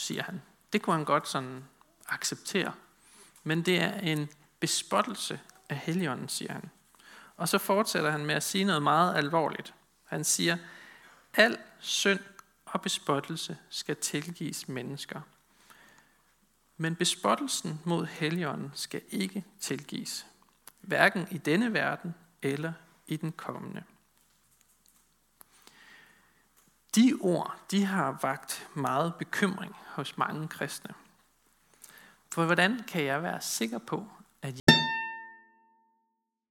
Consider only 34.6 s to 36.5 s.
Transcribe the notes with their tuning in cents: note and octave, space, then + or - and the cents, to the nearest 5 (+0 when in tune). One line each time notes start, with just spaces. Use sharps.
A5 +45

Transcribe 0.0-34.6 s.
siger han. Det kunne han godt sådan acceptere. Men det er en bespottelse af Helligånden, siger han. Og så fortsætter han med at sige noget meget alvorligt. Han siger, al synd og bespottelse skal tilgives mennesker. Men bespottelsen mod Helligånden skal ikke tilgives. Hverken i denne verden eller i den kommende. De ord, de har vagt meget bekymring hos mange kristne. For hvordan kan jeg være sikker på, at